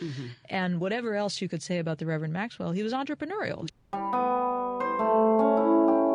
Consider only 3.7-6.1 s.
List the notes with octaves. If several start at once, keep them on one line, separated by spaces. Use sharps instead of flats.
G3
B3
C5
A3
C#4
E4
G4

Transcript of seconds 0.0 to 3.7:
Mm-hmm. And whatever else you could say about the Reverend Maxwell, he was entrepreneurial.